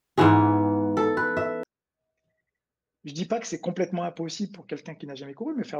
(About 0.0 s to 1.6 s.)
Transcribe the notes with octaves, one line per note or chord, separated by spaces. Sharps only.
G#2 E3 B3 G#4
A4
B4
E5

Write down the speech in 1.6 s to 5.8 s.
Je dis pas que c'est complètement impossible pour quelqu'un qui n'a jamais couru, mais faire